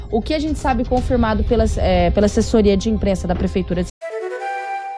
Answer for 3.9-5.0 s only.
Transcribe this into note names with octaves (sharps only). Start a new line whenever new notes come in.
E5
A4
F#4
B4
G5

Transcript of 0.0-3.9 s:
O que a gente sabe confirmado pela, eh, pela assessoria de imprensa da prefeitura de